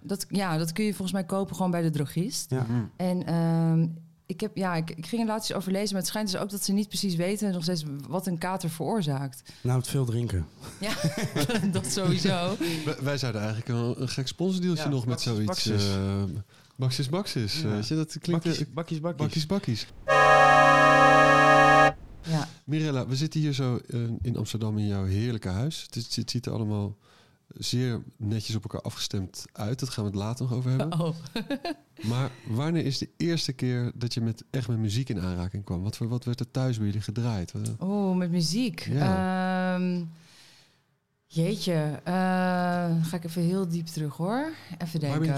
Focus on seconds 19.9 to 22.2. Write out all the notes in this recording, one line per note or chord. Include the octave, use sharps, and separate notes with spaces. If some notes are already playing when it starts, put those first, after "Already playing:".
D3 C4 C#5 D#5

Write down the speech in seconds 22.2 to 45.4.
Ja. Mirella, we zitten hier zo eh, in Amsterdam in jouw heerlijke huis. Het, het ziet er allemaal zeer netjes op elkaar afgestemd uit. Dat gaan we het later nog over hebben. Oh. Maar wanneer is de eerste keer dat je met, echt met muziek in aanraking kwam? Wat, voor, wat werd er thuis bij jullie gedraaid? Oh, met muziek. Ja. Ehm, jeetje, eh, ga ik even heel diep terug hoor. Even Waar ben je denken.